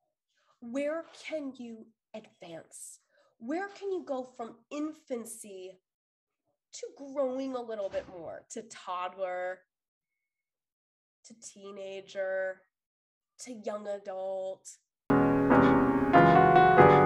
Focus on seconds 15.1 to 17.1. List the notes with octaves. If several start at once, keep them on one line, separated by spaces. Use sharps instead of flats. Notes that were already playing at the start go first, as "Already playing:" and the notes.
Already playing: E2 B2 G#3 C#4
E2 C3 E3 G#3 C#4
F#2 C#3 E3 G#3 F4
F#4
F#4
G2 D3 F#3 B3 G#4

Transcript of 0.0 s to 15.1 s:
Where can you advance? Where can you go from infancy to growing a little bit more, to toddler, to teenager, to young adult